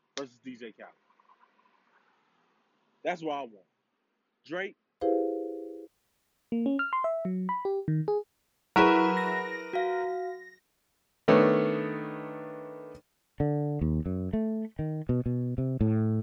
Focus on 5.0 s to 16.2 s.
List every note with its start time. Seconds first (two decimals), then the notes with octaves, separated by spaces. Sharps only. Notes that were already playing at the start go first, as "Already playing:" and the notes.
5.01 E4 G4 G#4 B4 C5 F5
6.52 A#3
6.66 C#4
6.79 F6
6.93 C6
7.04 E5
7.25 F#3
7.49 B5
7.65 G4
7.88 D#3
8.08 G#4
8.76 F#3 E4 G#4 A#4 B4 F#5 B5
9.17 A#6
9.73 F#4 F5
11.28 D#3 A3 B3 D4 C#5
13.40 D3
13.81 D#2
14.06 F#2
14.33 A3
14.79 D#3
15.09 B2
15.26 B2
15.58 C3
15.81 A2